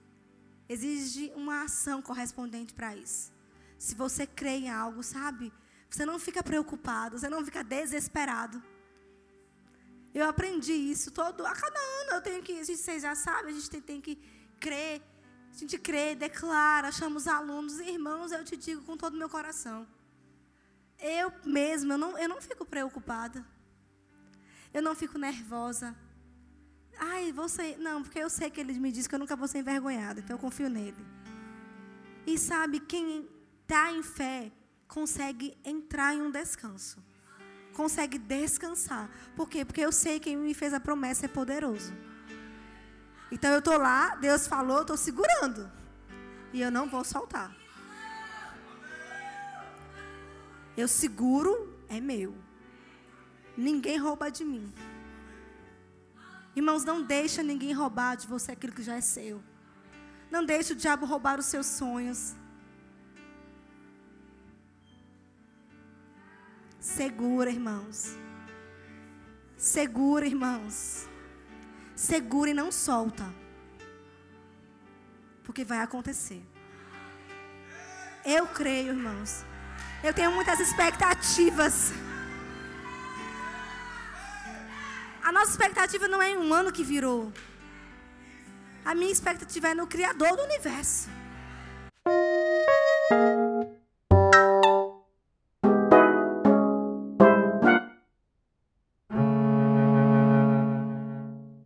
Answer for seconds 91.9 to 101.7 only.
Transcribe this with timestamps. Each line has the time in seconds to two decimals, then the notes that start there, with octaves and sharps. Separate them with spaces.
92.06 F4 D#5
92.68 C#5
93.11 A#3 G#4 F5
94.11 F#2 G3
94.33 E6 G6 A#6
94.63 A5
95.64 G#3 B3 G4
95.91 D#4 E4 F#4 G#4 B4 D#5
96.45 G#3 C#4
97.20 G3 G#3 E4 C5
97.62 A#3 D4 F4 F5 F#5
99.11 C#3 A3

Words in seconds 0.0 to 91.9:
exige uma ação correspondente para isso. Se você crê em algo, sabe? Você não fica preocupado, você não fica desesperado. Eu aprendi isso todo, a cada ano eu tenho que, a gente, vocês já sabem, a gente tem, tem que crer. A gente crê, declara, chama os alunos, irmãos, eu te digo com todo o meu coração. Eu mesma, eu não, eu não fico preocupada. Eu não fico nervosa. Ai, você. Não, porque eu sei que ele me disse que eu nunca vou ser envergonhada. Então eu confio nele. E sabe, quem está em fé consegue entrar em um descanso. Consegue descansar. Por quê? Porque eu sei que quem me fez a promessa é poderoso. Então eu estou lá, Deus falou, eu estou segurando. E eu não vou soltar. Eu seguro, é meu. Ninguém rouba de mim. Irmãos, não deixa ninguém roubar de você aquilo que já é seu. Não deixe o diabo roubar os seus sonhos. Segura, irmãos. Segura, irmãos. Segura e não solta. Porque vai acontecer. Eu creio, irmãos. Eu tenho muitas expectativas. A nossa expectativa não é em um ano que virou. A minha expectativa é no Criador do universo.